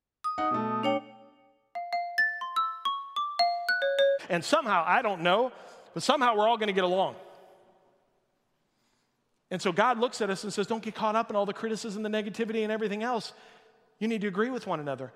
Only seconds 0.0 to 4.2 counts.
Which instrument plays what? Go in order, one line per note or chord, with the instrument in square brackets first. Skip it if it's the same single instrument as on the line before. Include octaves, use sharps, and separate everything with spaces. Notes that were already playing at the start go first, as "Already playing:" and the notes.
[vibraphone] D#6
[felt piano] D#4 F#5
B2 A3
[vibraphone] D4 C#5 G5
[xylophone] F5
F5
A6
C6
E6
C#6
D6
F5
F#6
C#5
C#5